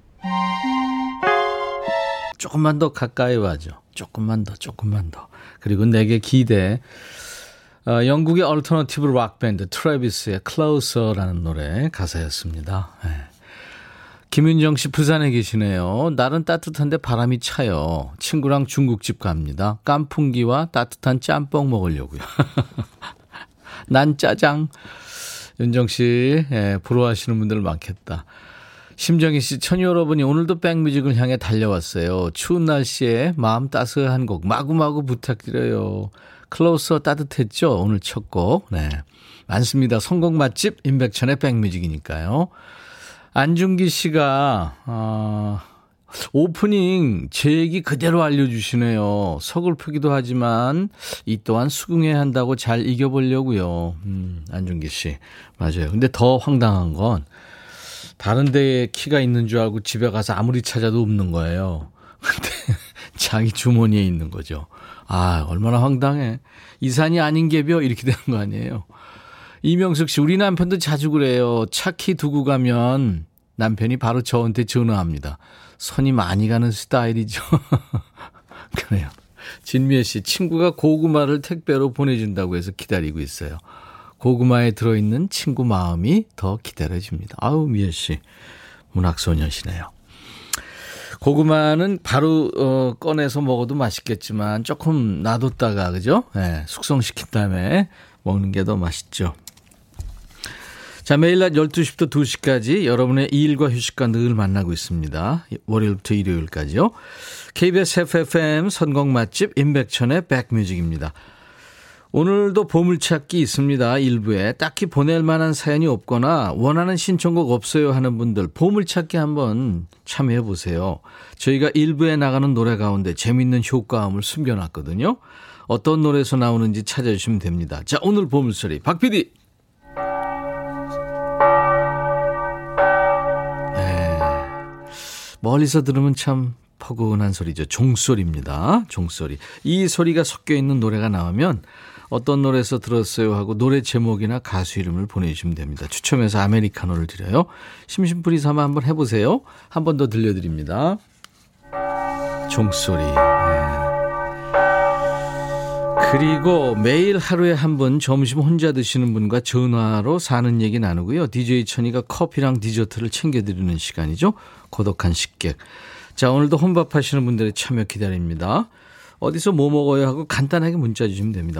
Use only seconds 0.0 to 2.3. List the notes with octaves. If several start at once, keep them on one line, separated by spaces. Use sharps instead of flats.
F#3 G5 A#5 C6
C4
F#4 G#4 C#5 F5 C6
E5 A5 A#5